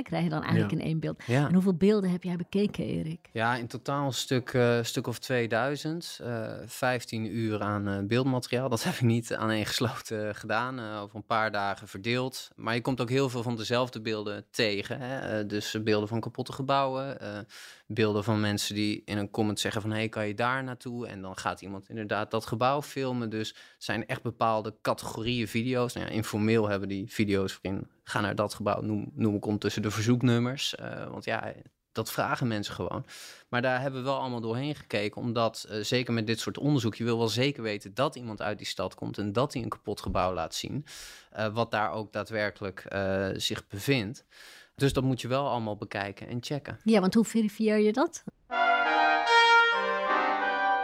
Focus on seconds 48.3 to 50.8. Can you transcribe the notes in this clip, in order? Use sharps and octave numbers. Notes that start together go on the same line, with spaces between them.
B3 D4 F#4 B4 F5
D#4 A#4 F5 G5 G#5
A#4
G3 C5 D5
G#3 C4 D4 D#4 F#4 G4
C#4 B4 D5 G5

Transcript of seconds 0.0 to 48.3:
krijg je dan eigenlijk in één beeld. En hoeveel beelden heb jij bekeken, Erik? Ja, in totaal een stuk, uh, stuk of 2000. 15 uur aan beeldmateriaal. Dat heb ik niet aaneengesloten gedaan. over een paar dagen verdeeld. Maar je komt ook heel veel van dezelfde beelden tegen. Hè? Eh, dus beelden van kapotte gebouwen. Uh, beelden van mensen die in een comment zeggen van... hé, hey, kan je daar naartoe? En dan gaat iemand inderdaad dat gebouw filmen. Dus het zijn echt bepaalde categorieën video's. Nou ja, informeel hebben die video's waarin... ga naar dat gebouw, noem, noem ik ondertussen de verzoeknummers. Want ja, dat vragen mensen gewoon. Maar daar hebben we wel allemaal doorheen gekeken, omdat uh, zeker met dit soort onderzoek, je wil wel zeker weten dat iemand uit die stad komt en dat hij een kapot gebouw laat zien, uh, wat daar ook daadwerkelijk uh, zich bevindt. Dus dat moet je wel allemaal bekijken en checken. Ja, want hoe verifieer je dat?